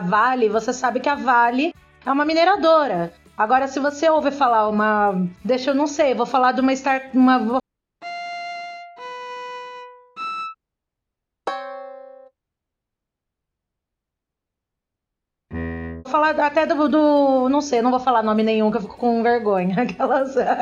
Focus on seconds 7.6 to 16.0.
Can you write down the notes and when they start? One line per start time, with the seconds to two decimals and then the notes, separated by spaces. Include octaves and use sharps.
8.02 F5
8.99 B4
10.18 E6
11.47 C4 C#5 G5
15.52 E2